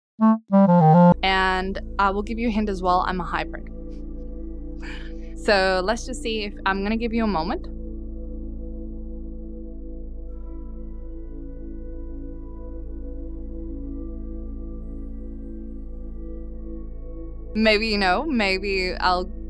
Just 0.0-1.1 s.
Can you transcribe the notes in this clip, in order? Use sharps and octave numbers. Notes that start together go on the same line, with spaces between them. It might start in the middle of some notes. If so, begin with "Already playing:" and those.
A3
G3
F3
D#3
F3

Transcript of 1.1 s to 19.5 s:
And I will give you a hint as well I'm a hybrid. So let's just see if I'm going to give you a moment. Maybe you know, maybe I'll